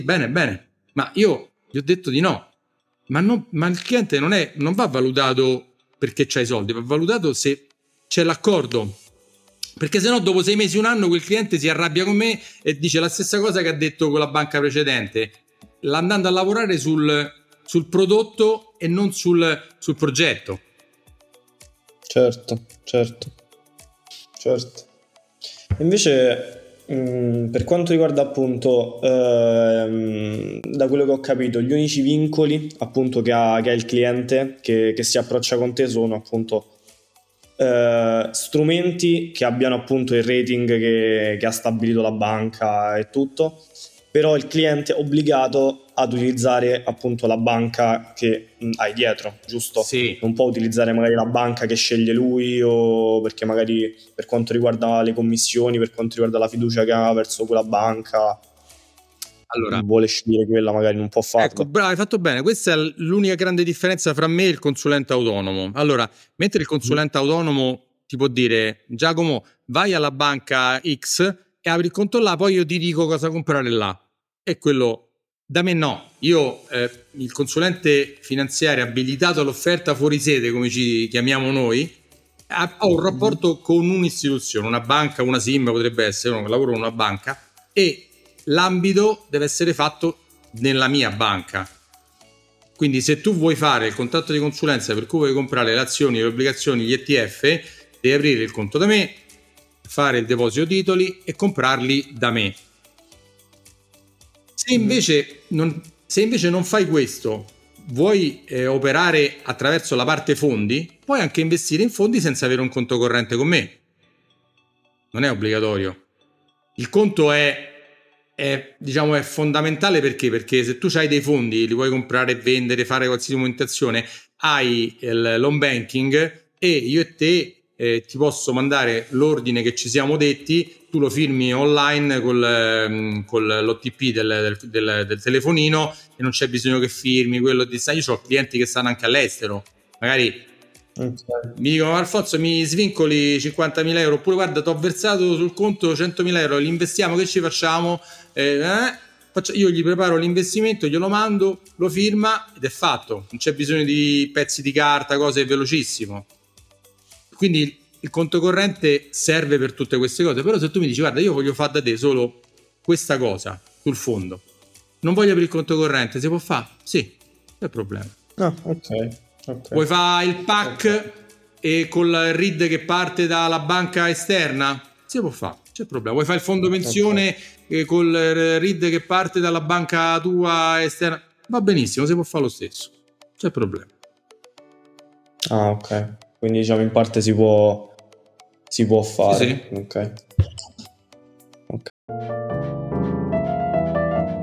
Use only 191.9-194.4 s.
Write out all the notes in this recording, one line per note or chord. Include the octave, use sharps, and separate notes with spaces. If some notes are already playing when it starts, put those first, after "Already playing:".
A#2 A3 F5
D5
C#2 C#3 E3 D5
F2 C#3 E3 G3
C#2 C#3 F3 A#3 E5
F5
F5
E2 E3 G3 E5
D5
F5
G2 F3 A#3 E5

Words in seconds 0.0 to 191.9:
bene bene, ma io gli ho detto di no, ma, non, ma il cliente non, è, non va valutato perché c'hai i soldi, va valutato se c'è l'accordo, perché se no dopo sei mesi, un anno quel cliente si arrabbia con me e dice la stessa cosa che ha detto con la banca precedente, andando a lavorare sul, sul prodotto e non sul, sul progetto. Certo, certo, certo. Invece Mm, per quanto riguarda appunto, ehm, da quello che ho capito, gli unici vincoli appunto che ha, che ha il cliente che, che, si approccia con te sono appunto eh, strumenti che abbiano appunto il rating che, che ha stabilito la banca e tutto però il cliente è obbligato ad utilizzare appunto la banca che mh, hai dietro, giusto? Sì. Non può utilizzare magari la banca che sceglie lui o perché magari per quanto riguarda le commissioni, per quanto riguarda la fiducia che ha verso quella banca, allora, vuole scegliere quella, magari non può farlo. Ecco, bravo, hai fatto bene. Questa è l'unica grande differenza fra me e il consulente autonomo. Allora, mentre il consulente autonomo ti può dire, Giacomo, vai alla banca X e apri il conto là, poi io ti dico cosa comprare là è quello da me no, io eh, il consulente finanziario abilitato all'offerta fuori sede, come ci chiamiamo noi, ho un rapporto con un'istituzione, una banca, una SIM potrebbe essere, che lavoro in una banca e l'ambito deve essere fatto nella mia banca. Quindi se tu vuoi fare il contratto di consulenza per cui vuoi comprare le azioni, le obbligazioni, gli ETF, devi aprire il conto da me, fare il deposito titoli e comprarli da me. Se invece non, se invece non fai questo, vuoi eh, operare attraverso la parte fondi, puoi anche investire in fondi senza avere un conto corrente con me. Non è obbligatorio. Il conto è, è, diciamo, è fondamentale perché? Perché se tu hai dei fondi, li vuoi comprare, vendere, fare qualsiasi documentazione, hai l'home banking e io e te eh, ti posso mandare l'ordine che ci siamo detti, tu lo firmi online col, ehm, con l'OTP del, del, del, telefonino e non c'è bisogno che firmi quello di... Io ho clienti che stanno anche all'estero, magari Okay. Mi dicono Alfonso mi svincoli 50.000 euro oppure guarda ti ho versato sul conto 100.000 euro li investiamo che ci facciamo eh, eh, faccio, io gli preparo l'investimento glielo mando lo firma ed è fatto non c'è bisogno di pezzi di carta cose è velocissimo quindi il conto corrente serve per tutte queste cose, però se tu mi dici guarda io voglio fare da te solo questa cosa sul fondo, non voglio per il conto corrente, si può fare? Sì, è il problema. Ah, ok. Okay. Vuoi fare il pack okay. e col RID che parte dalla banca esterna? Si può fare, c'è problema. Vuoi fare il fondo pensione okay. col RID che parte dalla banca tua esterna? Va benissimo, si può fare lo stesso, c'è problema. Ah, ok. Quindi diciamo in parte si può, si può fare. Sì, sì. Ok, ok.